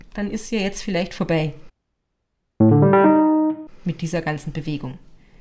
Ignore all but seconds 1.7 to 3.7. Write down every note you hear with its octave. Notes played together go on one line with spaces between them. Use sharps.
A2
D3
G3
G3
D#4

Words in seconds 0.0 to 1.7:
Dann ist ja jetzt vielleicht vorbei